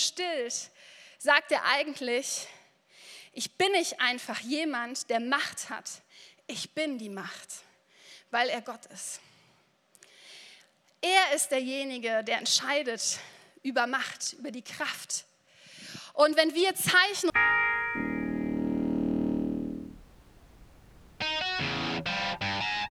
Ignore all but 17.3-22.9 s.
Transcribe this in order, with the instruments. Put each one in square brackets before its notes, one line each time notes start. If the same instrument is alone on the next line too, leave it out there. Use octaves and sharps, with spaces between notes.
[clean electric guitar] G#4 A#4
[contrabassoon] D#1
[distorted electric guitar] D#4
F#4
E2 C#3
F3 G3
G2
G#5 A#5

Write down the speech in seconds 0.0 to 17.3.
stillt, sagt er eigentlich, ich bin nicht einfach jemand, der Macht hat. Ich bin die Macht weil er Gott ist. Er ist derjenige, der entscheidet über Macht, über die Kraft. Und wenn wir Zeichen